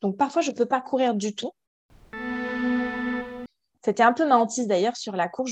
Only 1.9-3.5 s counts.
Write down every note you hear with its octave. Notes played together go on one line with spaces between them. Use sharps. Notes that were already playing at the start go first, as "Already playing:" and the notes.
A3 B3 A4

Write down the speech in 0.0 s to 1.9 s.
Donc parfois, je ne peux pas courir du tout.